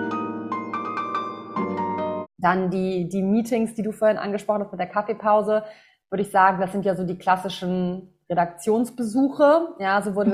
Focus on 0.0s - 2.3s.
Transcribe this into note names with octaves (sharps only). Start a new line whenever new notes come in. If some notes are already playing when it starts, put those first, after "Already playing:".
Already playing: A2 G3 A#3 D#4 F#6
D#6
C6
D6
D#6
D6
D6
G2 F#3 A#3 D4 C6
A#5
D#5